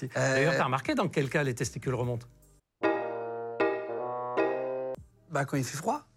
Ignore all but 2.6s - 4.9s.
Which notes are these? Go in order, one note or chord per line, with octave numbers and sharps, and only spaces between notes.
A#2 E4 G4 A#4 D#5 G#5
E4 G4 A#4 D#5 G#5
A#2
B2
C3 E4 G4 A#4 D#5 G#5